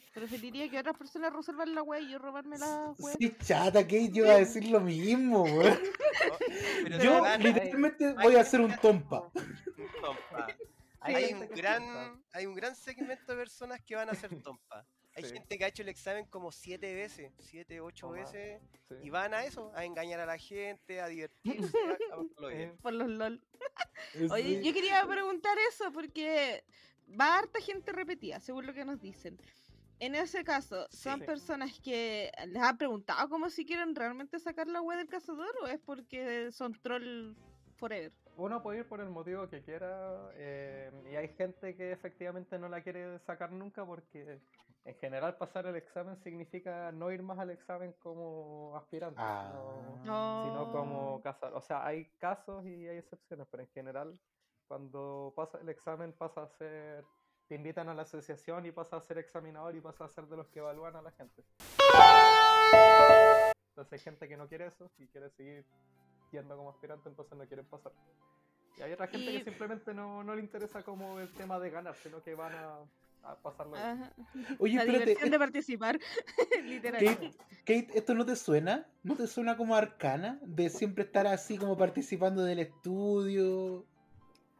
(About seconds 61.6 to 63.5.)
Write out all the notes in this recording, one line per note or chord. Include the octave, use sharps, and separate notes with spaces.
C#5
B4 G5
A4 F#5
E5
D5
E5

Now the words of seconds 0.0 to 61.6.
Preferiría que otras personas resuelvan la wea y yo robarme la wea. Sí, chata, Kate, yo iba a decir lo mismo, Yo literalmente voy a hacer un tompa. tompa. Hay un gran, hay un gran segmento de personas que van a hacer tompa. Hay Sí. gente que ha hecho el examen como siete veces, siete, ocho veces, Sí. y van a eso, a engañar a la gente, a divertirse, a. Eh, Por los LOL. Oye, Sí. yo quería preguntar eso porque va harta gente repetida, según lo que nos dicen. En ese caso, ¿son Sí. personas que les han preguntado como si quieren realmente sacar la web del cazador o es porque son troll forever? Uno puede ir por el motivo que quiera eh, y hay gente que efectivamente no la quiere sacar nunca porque en general pasar el examen significa no ir más al examen como aspirante, Ah. sino, No. sino como cazador. O sea, hay casos y hay excepciones, pero en general cuando pasa el examen pasa a ser, te invitan a la asociación y pasa a ser examinador y pasa a ser de los que evalúan a la gente.